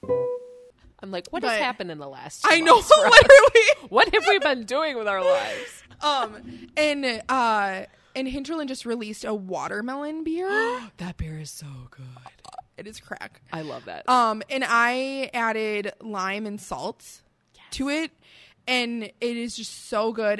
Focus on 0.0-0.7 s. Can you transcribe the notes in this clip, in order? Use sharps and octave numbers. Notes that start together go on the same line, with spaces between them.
C5
C3 B4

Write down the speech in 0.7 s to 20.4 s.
I'm like, what But- has happened in the last? I know, months for us? literally. What have we been doing with our lives? Um, and uh, and Hinterland just released a watermelon beer. that beer is so good. it is crack. I love that. Um, and I added lime and salt to it, and it is just so good.